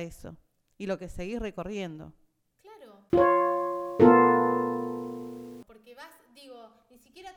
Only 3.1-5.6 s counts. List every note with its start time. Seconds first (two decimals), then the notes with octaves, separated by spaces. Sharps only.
3.13 F4 C#5
4.00 B3 F4 A4 A#4